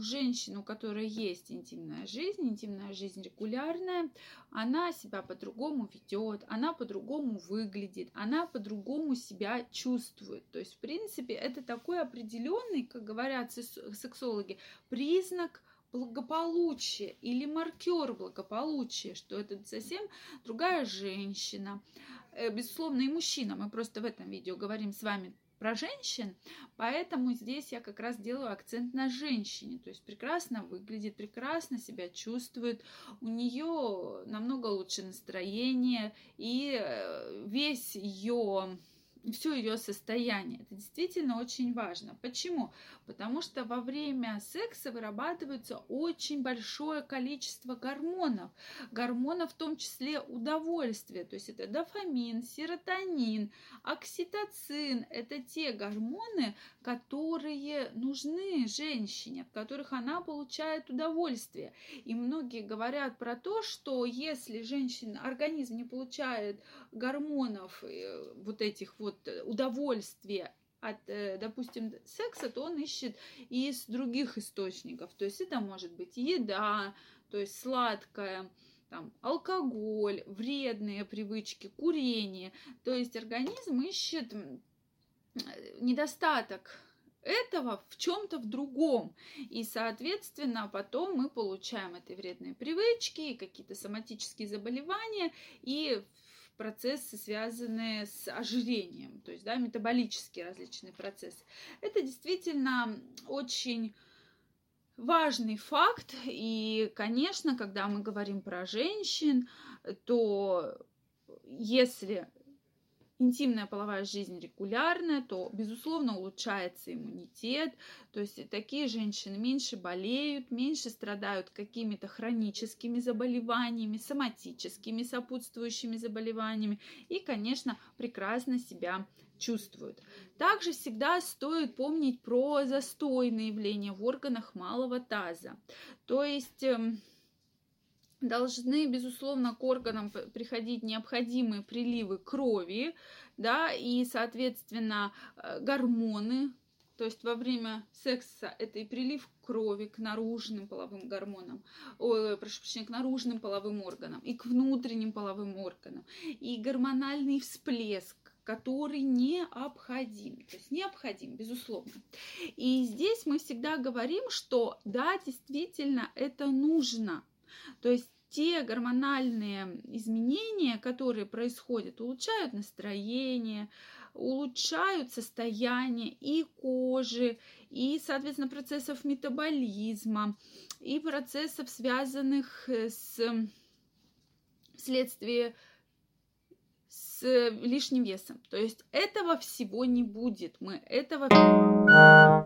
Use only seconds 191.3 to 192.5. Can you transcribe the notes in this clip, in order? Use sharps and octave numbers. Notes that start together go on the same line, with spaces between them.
F#3 G#3 D#4
D#3 F#6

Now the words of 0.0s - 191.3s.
женщины, у которой есть интимная жизнь, интимная жизнь регулярная, она себя по-другому ведет, она по-другому выглядит, она по-другому себя чувствует. То есть, в принципе, это такой определенный, как говорят сексологи, признак благополучие или маркер благополучия, что это совсем другая женщина. Э, безусловно, и мужчина. Мы просто в этом видео говорим с вами про женщин, поэтому здесь я как раз делаю акцент на женщине, то есть прекрасно выглядит, прекрасно себя чувствует, у нее намного лучше настроение, и э, весь ее все ее состояние. Это действительно очень важно. Почему? Потому что во время секса вырабатывается очень большое количество гормонов. Гормонов в том числе удовольствия. То есть это дофамин, серотонин, окситоцин. Это те гормоны, которые нужны женщине, от которых она получает удовольствие. И многие говорят про то, что если женщина, организм не получает гормонов, э, вот этих вот вот удовольствие от, э, допустим, секса, то он ищет из других источников. То есть это может быть еда, то есть сладкое, там, алкоголь, вредные привычки, курение. То есть организм ищет недостаток этого в чем-то в другом. И, соответственно, потом мы получаем эти вредные привычки, какие-то соматические заболевания, и процессы, связанные с ожирением, то есть да, метаболические различные процессы. Это действительно очень важный факт. И, конечно, когда мы говорим про женщин, то если интимная половая жизнь регулярная, то, безусловно, улучшается иммунитет. То есть такие женщины меньше болеют, меньше страдают какими-то хроническими заболеваниями, соматическими сопутствующими заболеваниями и, конечно, прекрасно себя чувствуют. Также всегда стоит помнить про застойные явления в органах малого таза. То есть эм, должны, безусловно, к органам приходить необходимые приливы крови, да, и, соответственно, э, гормоны, то есть во время секса это и прилив крови к наружным половым гормонам, ой, прошу прощения, к наружным половым органам, и к внутренним половым органам, и гормональный всплеск, который необходим. То есть необходим, безусловно. И здесь мы всегда говорим, что да, действительно, это нужно. То есть те гормональные изменения, которые происходят, улучшают настроение, улучшают состояние и кожи, и, соответственно, процессов метаболизма, и процессов, связанных с вследствие с лишним весом. То есть этого всего не будет. Мы этого